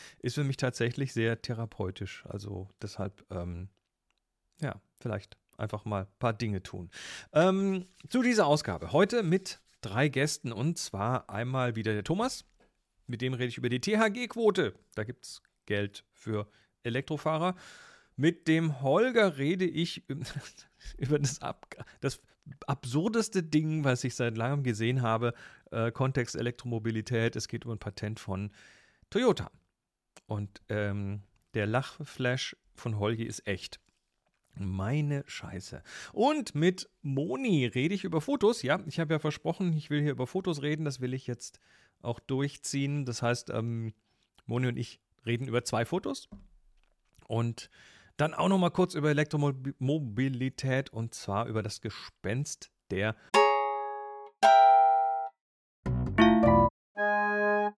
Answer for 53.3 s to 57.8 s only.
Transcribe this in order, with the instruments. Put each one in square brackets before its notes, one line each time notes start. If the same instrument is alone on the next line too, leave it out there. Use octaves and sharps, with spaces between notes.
[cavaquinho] G#4 C#5 A#5
A#4 E5 G5
[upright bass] B1
F#1
[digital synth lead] A3 [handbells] E4 F4 F5
[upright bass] B1 E2 [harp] D5 B5
[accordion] G#3 G#5